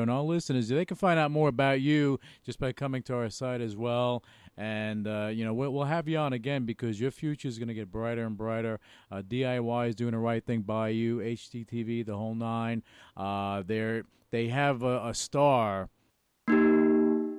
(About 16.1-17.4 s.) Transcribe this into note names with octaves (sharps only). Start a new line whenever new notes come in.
A#3 D#4 G4